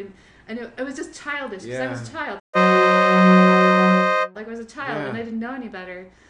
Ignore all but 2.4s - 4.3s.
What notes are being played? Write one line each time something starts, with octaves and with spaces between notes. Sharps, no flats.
F#3 C5 D#5